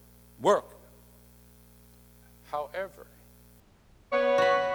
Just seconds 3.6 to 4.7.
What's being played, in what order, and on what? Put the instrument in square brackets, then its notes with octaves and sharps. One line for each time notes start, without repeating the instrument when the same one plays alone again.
[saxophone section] B3 C#5
[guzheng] F#4 B5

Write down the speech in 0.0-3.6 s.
work. However,